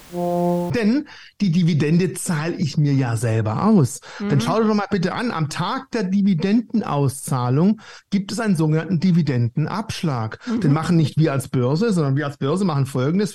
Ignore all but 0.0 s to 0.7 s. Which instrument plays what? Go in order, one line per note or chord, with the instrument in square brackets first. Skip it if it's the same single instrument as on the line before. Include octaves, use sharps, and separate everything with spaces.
[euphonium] F3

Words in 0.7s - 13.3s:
Denn die Dividende zahle ich mir ja selber aus. Mhm. Dann schau dir doch mal bitte an, am Tag der Dividendenauszahlung gibt es einen sogenannten Dividendenabschlag. Mhm. Den machen nicht wir als Börse, sondern wir als Börse machen Folgendes.